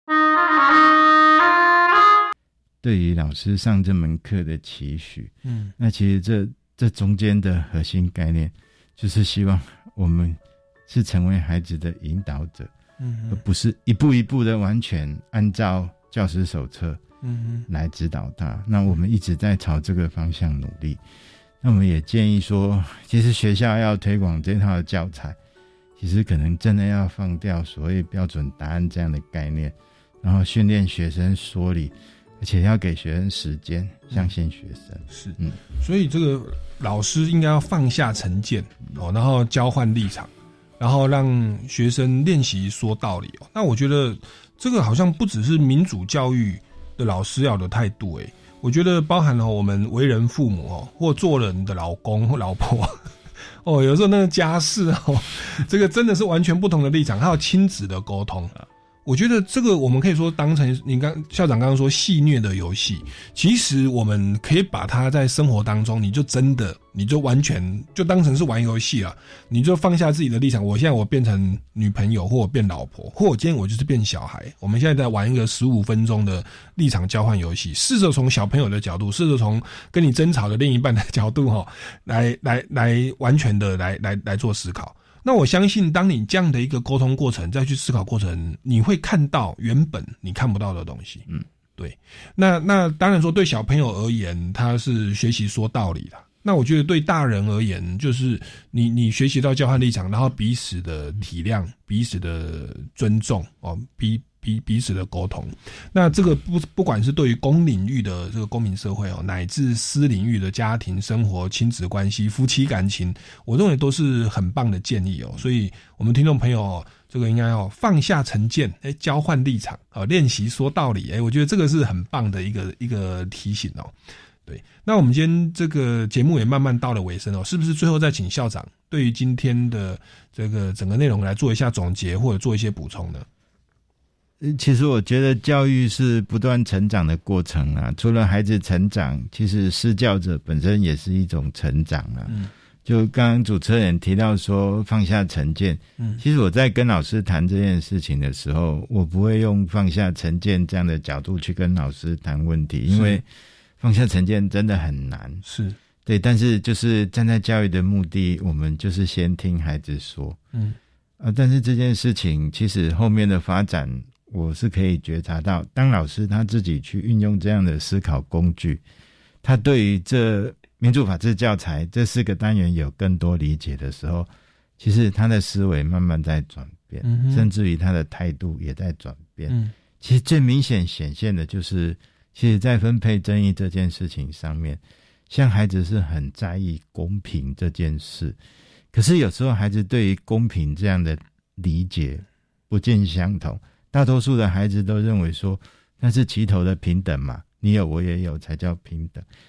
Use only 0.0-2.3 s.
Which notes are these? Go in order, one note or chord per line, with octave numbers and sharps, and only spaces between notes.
D#4
F4
D#4
C#4
D#4
F4
F4
G#4